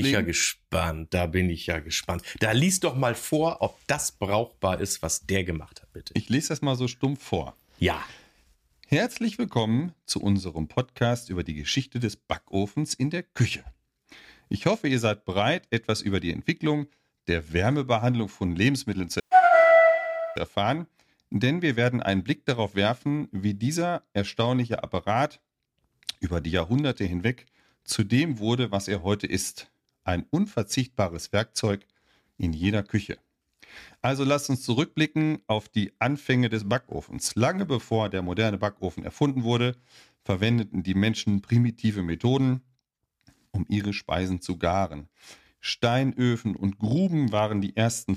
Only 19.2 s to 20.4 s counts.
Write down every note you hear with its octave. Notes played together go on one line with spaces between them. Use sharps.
F#5
F5
E5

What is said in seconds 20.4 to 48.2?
erfahren, denn wir werden einen Blick darauf werfen, wie dieser erstaunliche Apparat über die Jahrhunderte hinweg zu dem wurde, was er heute ist. Ein unverzichtbares Werkzeug in jeder Küche. Also lasst uns zurückblicken auf die Anfänge des Backofens. Lange bevor der moderne Backofen erfunden wurde, verwendeten die Menschen primitive Methoden, um ihre Speisen zu garen. Steinöfen und Gruben waren die ersten